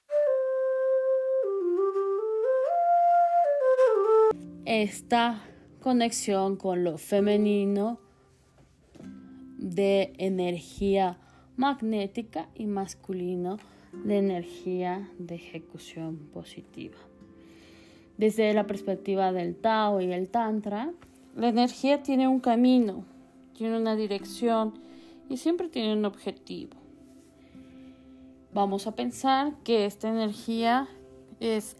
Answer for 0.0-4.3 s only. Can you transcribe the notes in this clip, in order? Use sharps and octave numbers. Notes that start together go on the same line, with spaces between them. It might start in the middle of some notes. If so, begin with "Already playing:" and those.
D5
C5
G4
F4
G4
G4
A4
C5
F5
D5
C5
C5
A4
G4
A4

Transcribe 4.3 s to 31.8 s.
esta conexión con lo femenino de energía magnética y masculino de energía de ejecución positiva. Desde la perspectiva del Tao y el Tantra, la energía tiene un camino, tiene una dirección y siempre tiene un objetivo. Vamos a pensar que esta energía es